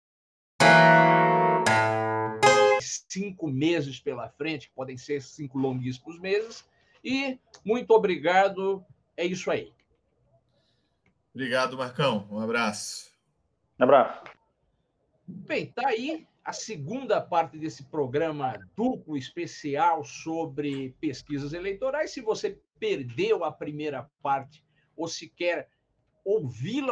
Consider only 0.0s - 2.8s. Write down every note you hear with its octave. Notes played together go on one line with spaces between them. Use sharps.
E3 F#3 A3 A#3
A2
G#4 C5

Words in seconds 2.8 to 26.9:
cinco meses pela frente, que podem ser cinco longuíssimos meses. E muito obrigado. É isso aí. Obrigado, Marcão. Um abraço. Um abraço. Bem, tá aí a segunda parte desse programa duplo especial sobre pesquisas eleitorais. Se você perdeu a primeira parte ou se quer ouvi-la